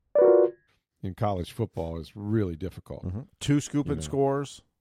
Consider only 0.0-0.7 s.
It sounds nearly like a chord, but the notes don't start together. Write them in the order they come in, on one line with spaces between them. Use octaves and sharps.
D5 B4 F#4 A#4 F4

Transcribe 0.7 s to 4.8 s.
in college football is really difficult. Two scooping You know. scores,